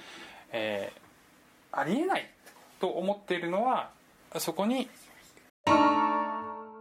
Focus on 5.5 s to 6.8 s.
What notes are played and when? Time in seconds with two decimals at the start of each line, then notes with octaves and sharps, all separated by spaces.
5.67 A3 D4 D#4 D5 A#5 C#6 F6